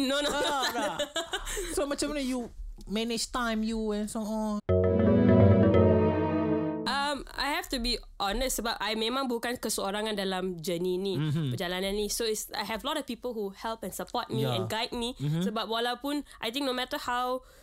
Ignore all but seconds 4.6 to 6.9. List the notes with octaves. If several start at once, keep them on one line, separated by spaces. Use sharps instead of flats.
F#2
F#2 A2 G3 B3 E4
F#2
E2
F#2
G2
F#2
E2
F#2 E3 A3 D#4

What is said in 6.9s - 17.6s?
Um, I have to be honest sebab I memang bukan keseorangan dalam journey ni, mm-hmm. perjalanan ni. So it's, I have a lot of people who help and support me yeah. and guide me. Mm-hmm. Sebab walaupun I think no matter how